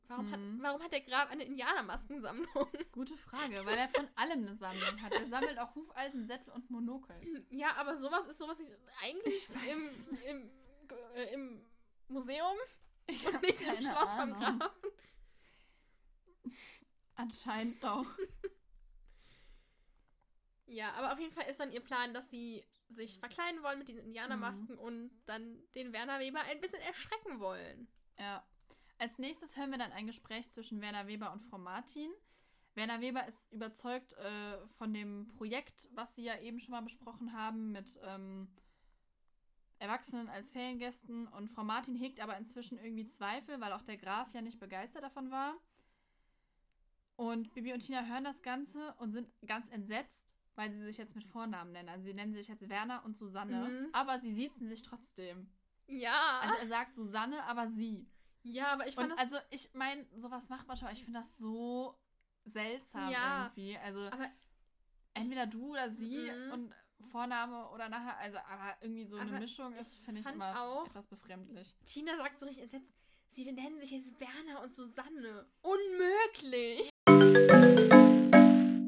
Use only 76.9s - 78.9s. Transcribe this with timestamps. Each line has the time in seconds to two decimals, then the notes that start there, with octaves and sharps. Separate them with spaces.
77.07 D3 G3 D4 G4
77.21 G4
77.35 B4
77.49 E3 G3 B3 C5
77.63 B4
77.77 A4
77.91 G3 B3 D4 C5
78.33 G3 B3 D4 D5